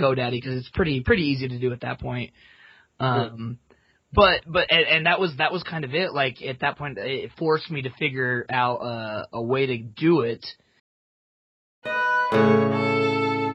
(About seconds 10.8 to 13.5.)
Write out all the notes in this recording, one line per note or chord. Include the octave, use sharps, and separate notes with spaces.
B4 D#5
A2 C#3 C#5
A4